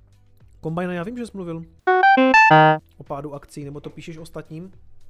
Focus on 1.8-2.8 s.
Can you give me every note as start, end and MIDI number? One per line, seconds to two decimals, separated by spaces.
1.87 2.02 66
2.03 2.17 79
2.17 2.32 60
2.34 2.48 81
2.50 2.71 51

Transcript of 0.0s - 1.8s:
Kombajna, já vím, že jsi mluvil